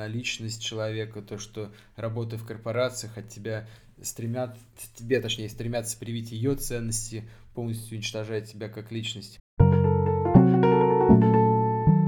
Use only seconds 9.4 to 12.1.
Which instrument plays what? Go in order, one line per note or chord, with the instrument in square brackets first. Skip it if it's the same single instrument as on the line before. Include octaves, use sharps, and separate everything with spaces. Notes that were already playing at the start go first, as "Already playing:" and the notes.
[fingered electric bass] F#2 C#3 F#3 [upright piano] A#4
[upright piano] A#4
A4
A4
F4
[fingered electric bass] C3 F#3 C4 [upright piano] F#4
[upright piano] F#4
A#4
A4
A#4
A4
F#4
[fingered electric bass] A#2 F#3 A3 C#4
[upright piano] A4
A4
[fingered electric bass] D#3 F#3